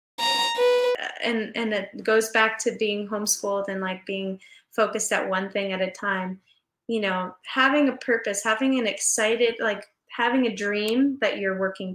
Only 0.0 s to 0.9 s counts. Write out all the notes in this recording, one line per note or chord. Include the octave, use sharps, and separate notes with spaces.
A#5
B4